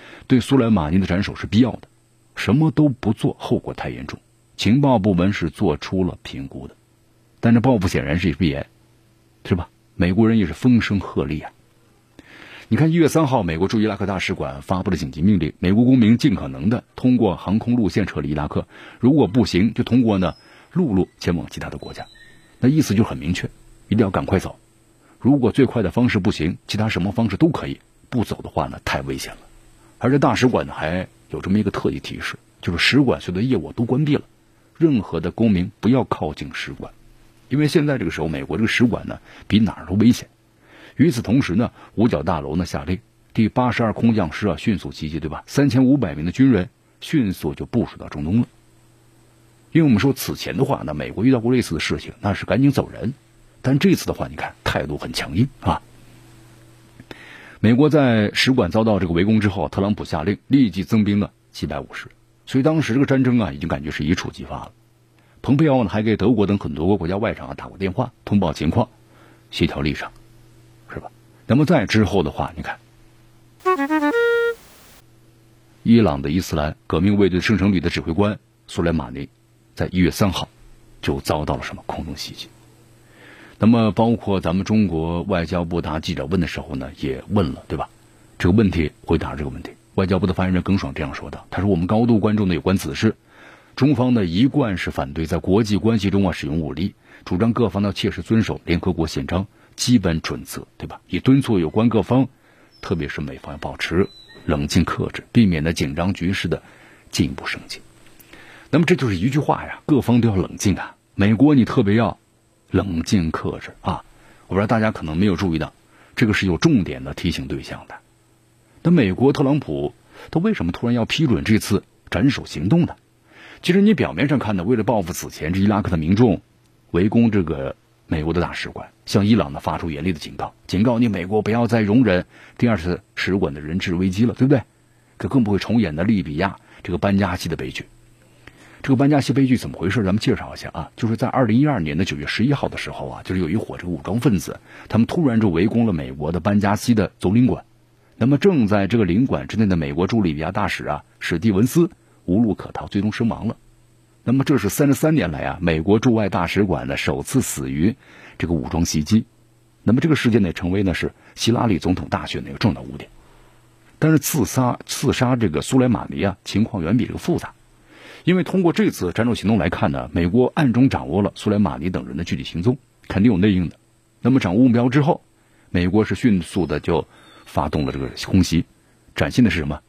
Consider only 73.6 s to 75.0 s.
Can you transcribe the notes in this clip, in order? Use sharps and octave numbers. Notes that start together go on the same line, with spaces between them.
F#4
C#4
D#4
D4
A#4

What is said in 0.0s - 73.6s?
对苏莱马尼的斩首是必要的，什么都不做，后果太严重。情报部门是做出了评估的，但这报复显然是必然，是吧？美国人也是风声鹤唳啊！你看，一月三号，美国驻伊拉克大使馆发布了紧急命令，美国公民尽可能的通过航空路线撤离伊拉克，如果不行，就通过呢陆路前往其他的国家。那意思就很明确，一定要赶快走。如果最快的方式不行，其他什么方式都可以。不走的话呢，太危险了。而这大使馆呢，还有这么一个特异提示，就是使馆所有的业务都关闭了，任何的公民不要靠近使馆。因为现在这个时候，美国这个使馆呢比哪儿都危险。与此同时呢，五角大楼呢下令第八十二空降师啊迅速集结，对吧？三千五百名的军人迅速就部署到中东了。因为我们说此前的话，那美国遇到过类似的事情，那是赶紧走人。但这次的话，你看态度很强硬啊。美国在使馆遭到这个围攻之后，特朗普下令立即增兵了七百五十，所以当时这个战争啊，已经感觉是一触即发了。蓬佩奥呢还给德国等很多个国家外长啊打过电话，通报情况，协调立场，是吧？那么在之后的话，你看，